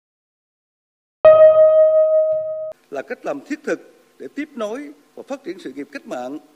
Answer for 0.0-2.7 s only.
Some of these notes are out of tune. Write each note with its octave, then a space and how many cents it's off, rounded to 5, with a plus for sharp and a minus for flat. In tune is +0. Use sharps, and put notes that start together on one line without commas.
D#5 +15